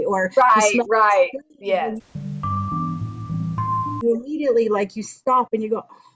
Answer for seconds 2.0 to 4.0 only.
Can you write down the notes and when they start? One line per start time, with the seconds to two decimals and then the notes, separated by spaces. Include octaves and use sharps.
2.15 D3 G3
2.43 G2 D6
2.72 E3 B3 D4
3.01 A2
3.29 E3 G3 C4
3.57 A2 C6
3.86 D4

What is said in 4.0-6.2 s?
You immediately like you stop and you go, oh,